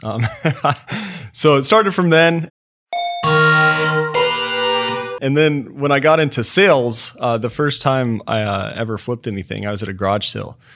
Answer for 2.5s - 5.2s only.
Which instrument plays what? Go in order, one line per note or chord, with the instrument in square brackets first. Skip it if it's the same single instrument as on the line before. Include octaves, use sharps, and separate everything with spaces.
[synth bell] F5
[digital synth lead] D#3 [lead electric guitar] D#4 C#5 [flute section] A#4 C6 [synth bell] C#6
[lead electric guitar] A#2 A#4 [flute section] G4 D6 [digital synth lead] B4 [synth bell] B5 C7